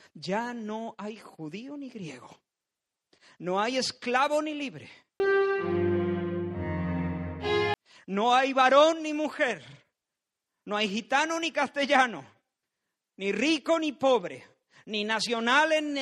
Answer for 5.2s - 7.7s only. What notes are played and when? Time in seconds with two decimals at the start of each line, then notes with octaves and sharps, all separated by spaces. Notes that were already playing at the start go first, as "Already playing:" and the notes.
Already playing: G4
5.60 G2 F3
6.52 F2 D#3
7.42 G#2 F4 G#4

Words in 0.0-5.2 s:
Ya no hay judío ni griego, no hay esclavo ni libre,